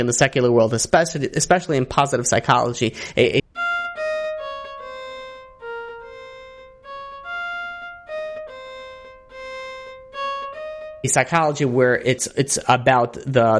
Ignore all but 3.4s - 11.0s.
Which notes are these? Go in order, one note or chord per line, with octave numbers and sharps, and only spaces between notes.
F5
D#5
C#5
C5
A#4
C5
C#5
F5
D#5
C5
C5
C#5
D#5